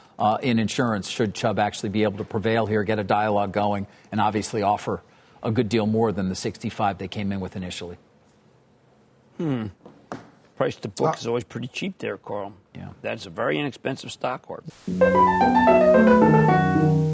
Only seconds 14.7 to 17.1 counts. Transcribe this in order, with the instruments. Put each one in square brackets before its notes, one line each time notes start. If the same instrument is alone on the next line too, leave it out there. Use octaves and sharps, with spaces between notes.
[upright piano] F#2
[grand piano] C5
[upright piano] F#4 [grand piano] B5
[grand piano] A5
[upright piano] B3 [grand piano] G5
[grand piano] A5
[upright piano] F#3 [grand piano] E5
[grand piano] D#5
[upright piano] A3 [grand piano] C5
[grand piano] B4
[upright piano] D#3 [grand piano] A4
[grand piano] A4
[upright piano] F#2 [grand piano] F#4
[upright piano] D#3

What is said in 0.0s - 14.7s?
Uh, in insurance, should Chubb actually be able to prevail here, get a dialogue going, and obviously offer a good deal more than the 65 they came in with initially. Hmm. Price to book Ah. is always pretty cheap there, Carl. Yeah. That's a very inexpensive stock, Hartford.